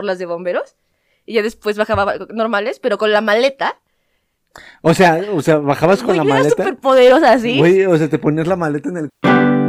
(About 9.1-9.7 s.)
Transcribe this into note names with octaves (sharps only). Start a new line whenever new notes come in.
D3 G3 B3 D4 G4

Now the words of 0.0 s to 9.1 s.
las de bomberos y ya después bajaba normales, pero con la maleta. O sea, o sea, bajabas con Güey, la yo era maleta. súper poderosa así. Güey, o sea, te ponías la maleta en el